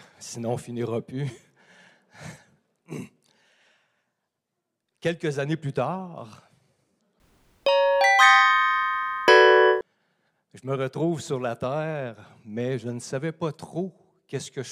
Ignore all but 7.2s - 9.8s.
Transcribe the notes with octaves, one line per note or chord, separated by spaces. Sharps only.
C#5 A#5
G5 B6
C6 D#6 G6 A6 A#6 C#7
F#4 A4 B4 D5 B5 G#6